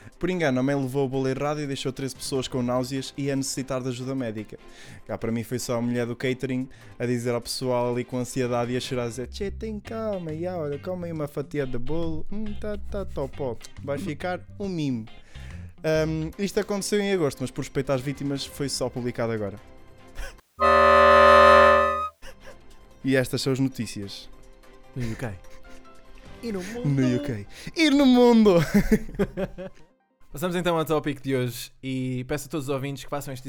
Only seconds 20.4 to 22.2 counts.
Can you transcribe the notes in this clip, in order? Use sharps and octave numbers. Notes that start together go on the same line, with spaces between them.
D#2 D5 E5 C6 D#6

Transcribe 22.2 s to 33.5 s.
e estas são as notícias. No UK. E no mundo. No UK. E no mundo! Passamos então ao tópico de hoje e peço a todos os ouvintes que façam este